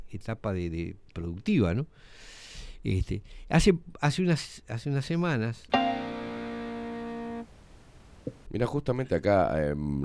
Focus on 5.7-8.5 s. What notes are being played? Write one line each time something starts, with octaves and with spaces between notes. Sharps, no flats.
A#3 C4 D4 F5 G5